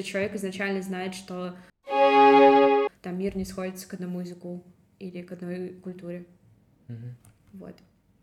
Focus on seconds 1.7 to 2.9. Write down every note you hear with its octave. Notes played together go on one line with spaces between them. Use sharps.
C#4 G#4 C#5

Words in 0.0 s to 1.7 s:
человек изначально знает, что